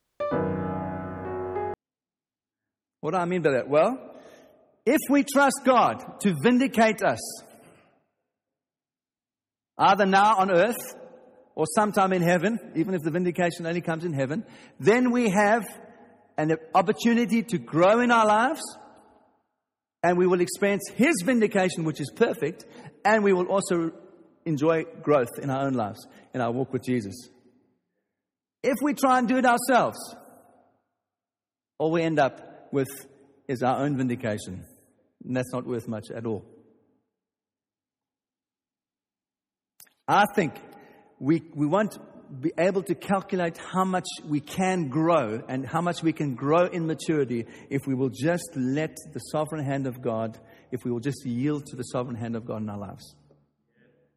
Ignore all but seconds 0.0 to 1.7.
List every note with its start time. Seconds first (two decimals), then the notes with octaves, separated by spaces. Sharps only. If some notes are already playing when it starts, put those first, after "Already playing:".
0.20 D5
0.31 G#1 F#2 D#3 B4
1.25 F#4
1.55 G#4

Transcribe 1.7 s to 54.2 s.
What do I mean by that? Well, if we trust God to vindicate us, either now on earth or sometime in heaven, even if the vindication only comes in heaven, then we have an opportunity to grow in our lives and we will experience His vindication, which is perfect, and we will also enjoy growth in our own lives, in our walk with Jesus. If we try and do it ourselves, all we end up with is our own vindication. And that's not worth much at all. I think we, we want be able to calculate how much we can grow and how much we can grow in maturity if we will just let the sovereign hand of God, if we will just yield to the sovereign hand of God in our lives.